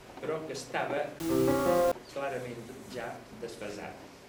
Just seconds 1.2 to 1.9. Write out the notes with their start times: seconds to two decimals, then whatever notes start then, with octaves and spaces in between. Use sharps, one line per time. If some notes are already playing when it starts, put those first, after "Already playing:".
Already playing: E3
1.29 C3
1.48 C#4
1.66 F3